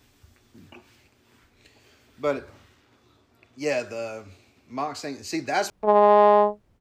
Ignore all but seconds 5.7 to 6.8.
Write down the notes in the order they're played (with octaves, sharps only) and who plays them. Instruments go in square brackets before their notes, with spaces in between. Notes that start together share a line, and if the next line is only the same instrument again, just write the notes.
[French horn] G#3